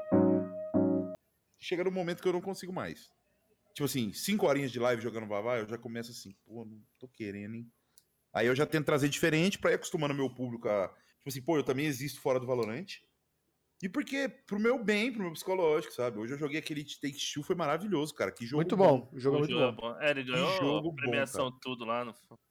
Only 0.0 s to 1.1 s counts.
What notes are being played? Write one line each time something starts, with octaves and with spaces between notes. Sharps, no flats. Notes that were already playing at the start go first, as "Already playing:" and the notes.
Already playing: D#5
G#2 F#3 C#4
G#2 F#3 C#4 D#5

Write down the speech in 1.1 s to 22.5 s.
chega no momento que eu não consigo mais. Tipo assim, 5 horinhas de live jogando Vavá, eu já começo assim, pô, não tô querendo, hein? Aí eu já tento trazer diferente para ir acostumando meu público a Tipo assim, pô, eu também existo fora do Valorant. E porque, pro meu bem, pro meu psicológico, sabe? Hoje eu joguei aquele Take Two, foi maravilhoso, cara. Que jogo Muito bom, o jogo é muito bom. bom. É, ele ganhou jogo a premiação bom, tudo lá no.